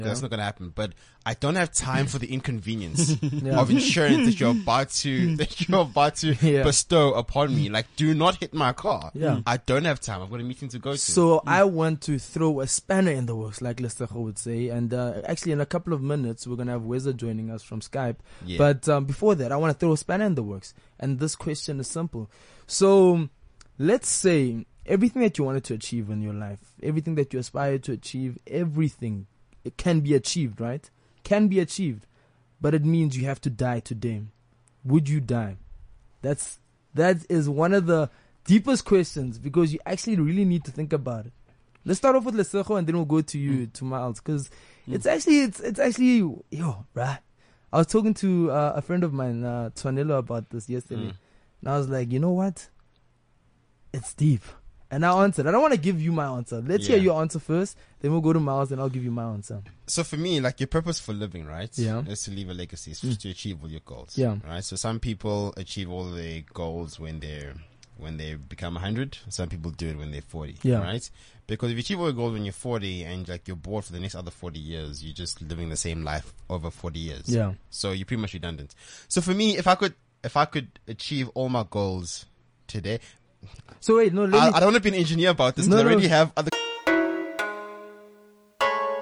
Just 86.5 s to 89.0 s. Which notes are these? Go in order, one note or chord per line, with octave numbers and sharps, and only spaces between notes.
A#4
F#3 D#4 E4
G#3
G#3 A3 C#5 B5